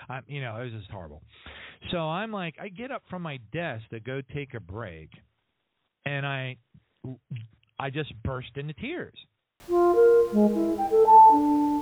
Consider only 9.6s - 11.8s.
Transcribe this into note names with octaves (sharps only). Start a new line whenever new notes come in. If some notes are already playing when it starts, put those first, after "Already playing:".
F4
A#4
G#3
E4
G5
A4
A5
D4